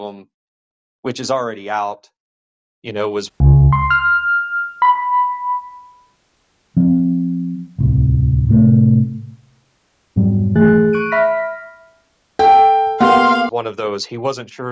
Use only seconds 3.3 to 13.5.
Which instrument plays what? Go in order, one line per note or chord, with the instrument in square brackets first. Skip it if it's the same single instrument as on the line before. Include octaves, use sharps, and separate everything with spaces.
[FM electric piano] C#2
C6
F6
B5
[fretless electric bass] F3 C4
D1 C2
A2 C3 A3
[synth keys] F2 G#2 B2 F#3 G3
D#3 E3 A3 G#4 F#6 A6
C#6 F#6 D7 D#7
E5 B5 F6 A#6 B6
[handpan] A4 [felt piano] G5
[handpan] A#3 B3 G4 [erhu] F5 [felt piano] F#5 [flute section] C6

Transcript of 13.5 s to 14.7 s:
one of those. He wasn't sure